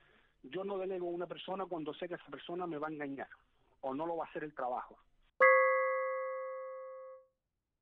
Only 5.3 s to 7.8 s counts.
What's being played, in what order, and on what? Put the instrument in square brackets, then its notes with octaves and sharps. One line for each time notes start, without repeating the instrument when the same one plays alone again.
[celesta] C5 C#6 D#6 G#6 B6 C7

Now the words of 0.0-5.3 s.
Yo no delego a una persona cuando sé que esa persona me va a engañar o no lo va a hacer el trabajo.